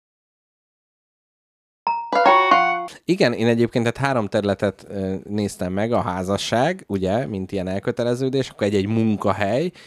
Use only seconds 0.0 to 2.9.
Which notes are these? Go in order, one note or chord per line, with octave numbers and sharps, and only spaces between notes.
A#5
B4 F5
F4 F#4 C#5 G5 A#5
F4 F#5 C#6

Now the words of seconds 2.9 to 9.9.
Igen, én egyébként tehát három területet néztem meg, a házasság, ugye, mint ilyen elköteleződés, akkor egy-egy munkahely,